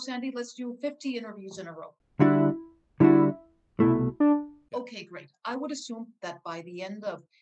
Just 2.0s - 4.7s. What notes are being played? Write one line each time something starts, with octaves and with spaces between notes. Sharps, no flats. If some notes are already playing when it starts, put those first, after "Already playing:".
D3 G3 D4 E4 F#4
D3 G3 D4 E4 F#4
C2 B2 A3 E4
D4